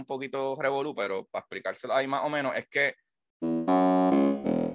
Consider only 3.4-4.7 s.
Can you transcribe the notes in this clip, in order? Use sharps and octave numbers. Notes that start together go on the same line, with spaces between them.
E2
F#2
C#2
E1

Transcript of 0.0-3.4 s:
un poquito revolú, pero para explicárselo ahí más o menos, es que